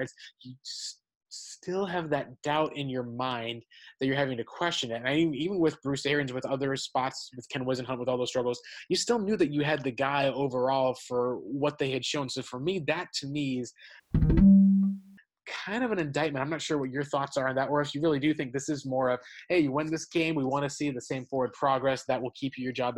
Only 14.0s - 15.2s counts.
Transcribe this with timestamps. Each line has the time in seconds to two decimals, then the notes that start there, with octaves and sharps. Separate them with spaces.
14.14 E3
14.22 D#3
14.30 E4
14.37 G3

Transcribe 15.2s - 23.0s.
kind of an indictment. I'm not sure what your thoughts are on that, or if you really do think this is more of, hey, you win this game, we want to see the same forward progress that will keep you your job.